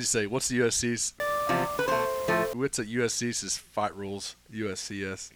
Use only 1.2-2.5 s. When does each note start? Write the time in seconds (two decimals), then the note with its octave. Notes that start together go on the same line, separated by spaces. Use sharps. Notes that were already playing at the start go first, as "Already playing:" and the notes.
Already playing: D5
1.49 E2 C3 F3
1.79 B4
1.88 B2 A3 C5
2.28 A2 F3 A3